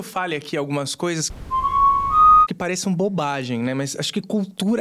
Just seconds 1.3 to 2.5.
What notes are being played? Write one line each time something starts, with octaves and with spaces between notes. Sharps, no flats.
C6
C#6
D#6